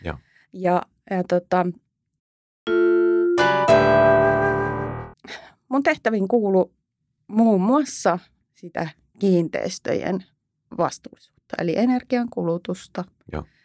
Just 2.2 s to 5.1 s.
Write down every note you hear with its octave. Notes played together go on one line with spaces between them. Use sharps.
A3 F4
C#3 F#3 G3 D5 G#5 B5 F#6
D#1 D3 A3 G4 B4 E5